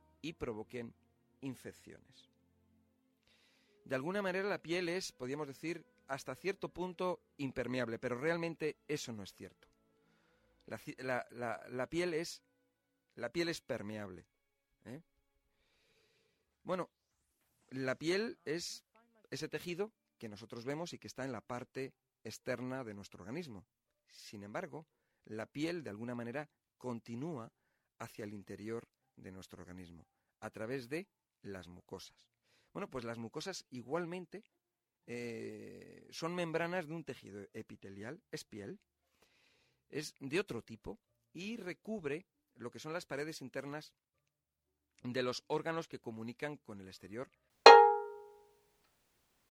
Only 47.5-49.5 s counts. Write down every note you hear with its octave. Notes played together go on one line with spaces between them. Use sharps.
G#4 A#4 G#5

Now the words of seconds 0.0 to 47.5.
y provoquen infecciones. De alguna manera la piel es, podríamos decir, hasta cierto punto impermeable, pero realmente eso no es cierto. La, piel es la piel es permeable. ¿eh? Bueno, la piel es ese tejido que nosotros vemos y que está en la parte externa de nuestro organismo. Sin embargo, la piel de alguna manera continúa hacia el interior de nuestro organismo, a través de las mucosas. Bueno, pues las mucosas igualmente eh, son membranas de un tejido epitelial, es piel, es de otro tipo y recubre lo que son las paredes internas de los órganos que comunican con el exterior